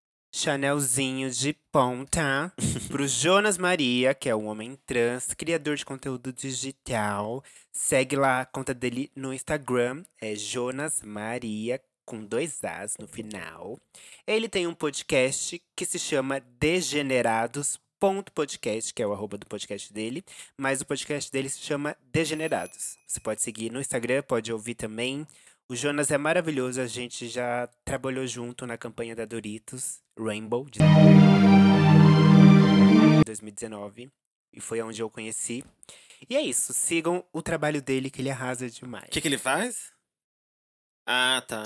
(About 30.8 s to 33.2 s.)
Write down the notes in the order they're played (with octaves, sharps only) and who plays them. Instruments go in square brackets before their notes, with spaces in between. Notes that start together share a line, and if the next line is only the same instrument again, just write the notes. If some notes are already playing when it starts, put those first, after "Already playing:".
Already playing: [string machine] G2 D#3 G3 D#5
F5
G5
A5
C6
D6
C6
D#3 A3 D#4 D6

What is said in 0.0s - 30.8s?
Chanelzinho de ponta pro Jonas Maria, que é um homem trans, criador de conteúdo digital. Segue lá a conta dele no Instagram, é Jonas Maria, com dois As no final. Ele tem um podcast que se chama Degenerados. Ponto podcast, que é o arroba do podcast dele, mas o podcast dele se chama Degenerados. Você pode seguir no Instagram, pode ouvir também. O Jonas é maravilhoso, a gente já trabalhou junto na campanha da Doritos, Rainbow, de